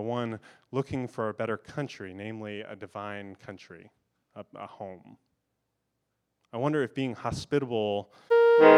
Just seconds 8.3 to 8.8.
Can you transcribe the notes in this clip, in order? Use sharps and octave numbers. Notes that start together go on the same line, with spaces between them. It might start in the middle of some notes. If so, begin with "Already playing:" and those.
Already playing: A#4
D#3 G#3 B3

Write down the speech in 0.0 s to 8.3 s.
one looking for a better country, namely a divine country, a, a home. I wonder if being hospitable